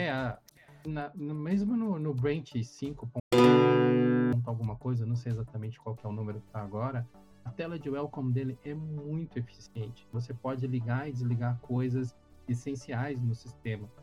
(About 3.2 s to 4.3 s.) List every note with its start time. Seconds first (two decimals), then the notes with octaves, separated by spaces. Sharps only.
3.32 B2
3.38 B3
3.44 D3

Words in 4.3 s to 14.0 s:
alguma coisa, não sei exatamente qual é o número que tá agora, a tela de welcome dele é muito eficiente. Você pode ligar e desligar coisas essenciais no sistema